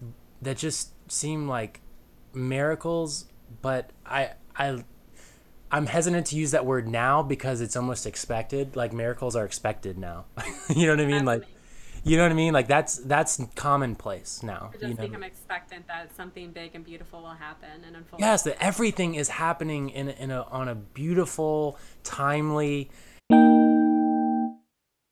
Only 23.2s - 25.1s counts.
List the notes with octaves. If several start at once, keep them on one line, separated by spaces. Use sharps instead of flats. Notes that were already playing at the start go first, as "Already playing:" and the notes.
A#3 D#4 G5